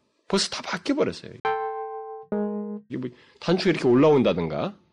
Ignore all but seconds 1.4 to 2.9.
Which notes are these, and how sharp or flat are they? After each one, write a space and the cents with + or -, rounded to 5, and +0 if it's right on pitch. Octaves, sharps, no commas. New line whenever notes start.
A4 +0 G5 +0 C6 +0
G#3 +0 A#4 +0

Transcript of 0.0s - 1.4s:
벌써 다 바뀌어버렸어요.